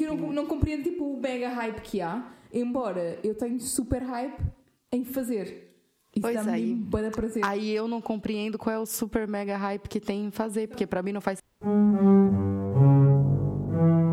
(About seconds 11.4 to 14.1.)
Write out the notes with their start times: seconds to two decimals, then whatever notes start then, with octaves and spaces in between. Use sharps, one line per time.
11.64 G#3
11.93 G3
12.30 G2
12.76 C#3
13.19 G1
13.70 E3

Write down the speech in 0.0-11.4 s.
eu tipo- não, não compreendo tipo o mega hype que há, embora eu tenha super hype em fazer. Pois dá-me aí- prazer. Aí eu não compreendo qual é o super mega hype que tem em fazer, porque pra mim não faz